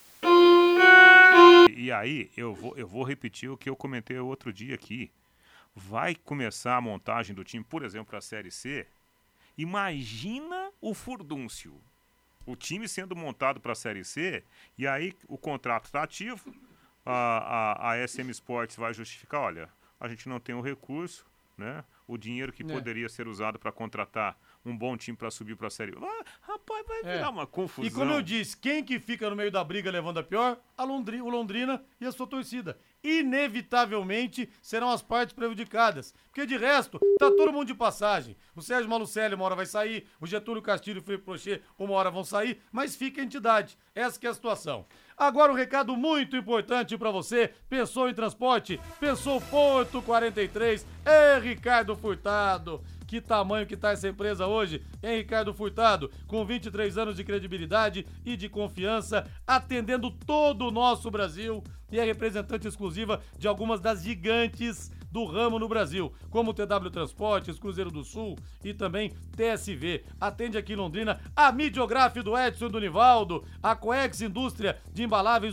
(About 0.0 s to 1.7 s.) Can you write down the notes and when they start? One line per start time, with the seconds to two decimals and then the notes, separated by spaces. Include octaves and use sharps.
0.23 F4
0.79 F#4
1.34 F4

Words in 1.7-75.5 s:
E, e, aí eu vou, eu vou repetir o que eu comentei outro dia aqui. Vai começar a montagem do time, por exemplo, para a Série C. Imagina o furdúncio. O time sendo montado para a Série C, e aí o contrato está ativo, a, a, a SM Sports vai justificar, olha, a gente não tem o recurso, né? O dinheiro que é. poderia ser usado para contratar um bom time para subir para a série. Ah, rapaz, vai é. virar uma confusão. E como eu disse, quem que fica no meio da briga levando a pior? A Londrina, o Londrina e a sua torcida. Inevitavelmente serão as partes prejudicadas. Porque de resto, tá todo mundo de passagem. O Sérgio Malucelli uma hora vai sair, o Getúlio Castilho e o Felipe Prochet uma hora vão sair, mas fica a entidade. Essa é a situação. Agora um recado muito importante para você. Pensou em transporte? Pensou Porto 43? É Ricardo Furtado. Que tamanho que tá essa empresa hoje, hein, Ricardo Furtado? Com 23 anos de credibilidade e de confiança, atendendo todo o nosso Brasil e é representante exclusiva de algumas das gigantes do ramo no Brasil, como TW Transportes, Cruzeiro do Sul e também TSV. Atende aqui em Londrina a Midiografe do Edson do Nivaldo, a Coex Indústria de Embaláveis